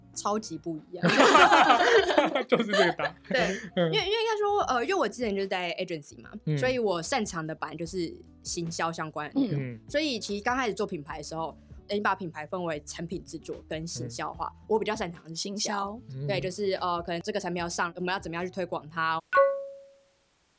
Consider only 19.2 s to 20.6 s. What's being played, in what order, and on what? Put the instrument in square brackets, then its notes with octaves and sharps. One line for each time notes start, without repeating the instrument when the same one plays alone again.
[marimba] C#5 C#6 F#6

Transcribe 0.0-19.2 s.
超级不一样，就是这个答案。对，因为因为应该说，呃，因为我之前就是在 agency 嘛，所以我擅长的版就是行销相关的内容。所以其实刚开始做品牌的时候，你把品牌分为产品制作跟行销化，我比较擅长的是行销。对，就是呃，可能这个产品要上，我们要怎么样去推广它？